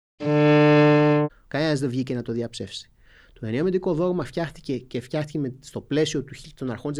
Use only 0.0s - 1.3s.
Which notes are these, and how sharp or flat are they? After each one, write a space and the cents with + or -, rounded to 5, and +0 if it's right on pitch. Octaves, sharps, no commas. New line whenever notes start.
D3 +25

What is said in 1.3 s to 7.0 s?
Κανένας δεν βγήκε να το διαψεύσει. Το ενιαίο αμυντικό δόγμα φτιάχτηκε και φτιάχτηκε με, στο πλαίσιο του, χι- των αρχών της